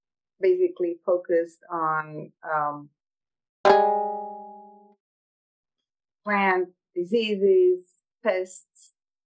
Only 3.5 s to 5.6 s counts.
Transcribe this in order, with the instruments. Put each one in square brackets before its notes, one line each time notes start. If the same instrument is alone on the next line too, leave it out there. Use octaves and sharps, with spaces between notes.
[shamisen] G3 G#3 G#4